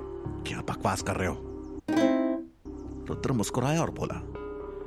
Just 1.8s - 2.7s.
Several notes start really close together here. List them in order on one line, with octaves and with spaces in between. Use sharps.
D#4 G4 E4 C4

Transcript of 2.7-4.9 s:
रुद्र मुस्कुराया और बोला,